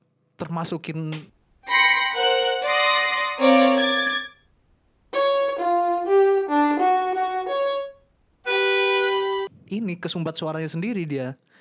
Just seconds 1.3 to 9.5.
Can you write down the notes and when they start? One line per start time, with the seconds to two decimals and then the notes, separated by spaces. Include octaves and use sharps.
1.68 G5 B5 C6 A#6 C7 C#7
2.14 A#4 C5 F#5 F#6
2.63 D5 F#5 C6 D#6 A#6
3.39 C4 A#4 C#5 D5 F5 D6
3.76 D6 G#6 A6
5.14 C#5
5.59 F4
6.07 G4
6.49 D4
6.79 F#4
7.15 F#4
7.49 C#5
8.46 G4 B4 B5